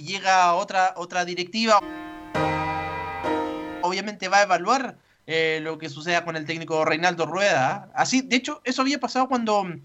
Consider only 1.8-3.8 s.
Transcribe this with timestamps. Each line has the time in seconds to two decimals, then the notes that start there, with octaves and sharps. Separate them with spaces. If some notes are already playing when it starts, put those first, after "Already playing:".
Already playing: F3 D#4 C5
2.34 F2 D#3 C4 D#4 A#4
3.24 F3 C4 D#4 A#4